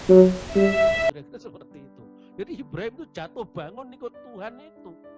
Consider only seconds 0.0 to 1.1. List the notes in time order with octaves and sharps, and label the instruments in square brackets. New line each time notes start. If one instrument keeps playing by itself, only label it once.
[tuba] F#3
[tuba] G3 [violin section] E5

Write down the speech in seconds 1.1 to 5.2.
Kira-kira seperti itu. Jadi Ibrahim itu jatuh bangun ikut Tuhan itu.